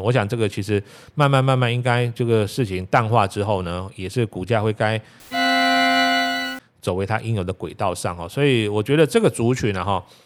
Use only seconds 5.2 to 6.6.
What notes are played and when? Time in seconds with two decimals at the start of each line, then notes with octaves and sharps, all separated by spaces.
5.34 C4 F5 F#6 B6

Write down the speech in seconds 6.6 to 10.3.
走回它应有的轨道上哦，所以我觉得这个族群呢哈，